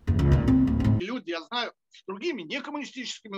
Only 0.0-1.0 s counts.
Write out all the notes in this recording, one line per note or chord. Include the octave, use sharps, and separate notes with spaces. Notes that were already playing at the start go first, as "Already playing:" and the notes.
F#1 E2
C#2
A#2 D#3
C4
D1
G#2 C4